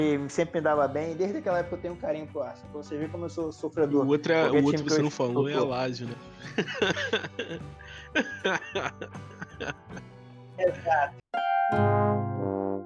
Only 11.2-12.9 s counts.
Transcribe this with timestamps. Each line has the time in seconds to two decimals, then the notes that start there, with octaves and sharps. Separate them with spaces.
11.34 F5 G5
11.72 G#2 C3 G#3 F4
12.38 G2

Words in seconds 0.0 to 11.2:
e sempre me dava bem. Desde aquela época eu tenho um carinho pro Arsenal. Pra você ver como eu sou sofredor. O outro, é, o outro que você não falou é a Lazio, né? Exato,